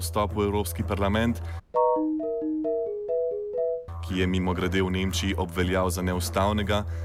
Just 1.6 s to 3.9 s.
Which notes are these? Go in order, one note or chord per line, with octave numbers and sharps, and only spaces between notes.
B4 D#5 A#5 C#6
D#4
A#4 E5
D#4
A#4 E5
G#4
B4 E5
G#4
B4 E5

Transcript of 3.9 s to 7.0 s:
ki je mimo grede v Nemčiji obveljal za neustavnega,